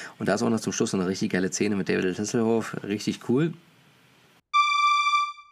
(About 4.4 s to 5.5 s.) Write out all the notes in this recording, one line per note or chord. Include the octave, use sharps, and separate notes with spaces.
D6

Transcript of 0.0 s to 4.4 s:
Und da ist auch noch zum Schluss eine richtig geile Szene mit David Hasselhoff. Richtig cool.